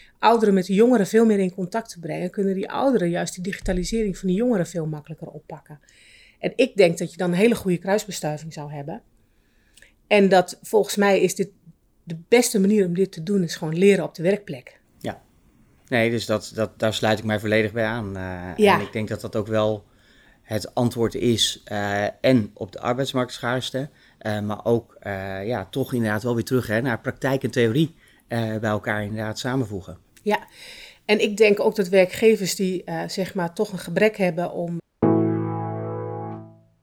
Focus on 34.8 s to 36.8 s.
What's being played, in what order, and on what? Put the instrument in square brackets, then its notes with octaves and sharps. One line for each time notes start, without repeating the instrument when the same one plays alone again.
[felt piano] A2 E3 A3 E4 F#4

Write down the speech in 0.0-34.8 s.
ouderen met de jongeren veel meer in contact te brengen, kunnen die ouderen juist die digitalisering van die jongeren veel makkelijker oppakken. En ik denk dat je dan een hele goede kruisbestuiving zou hebben. En dat volgens mij is dit de beste manier om dit te doen, is gewoon leren op de werkplek. Ja, nee, dus dat, dat, daar sluit ik mij volledig bij aan. Uh, ja. En ik denk dat dat ook wel het antwoord is. Uh, en op de arbeidsmarktschaarste, uh, maar ook ja, toch inderdaad wel weer terug hè, naar praktijk en theorie bij elkaar inderdaad samenvoegen. Ja, En ik denk ook dat werkgevers die uh, zeg maar toch een gebrek hebben om,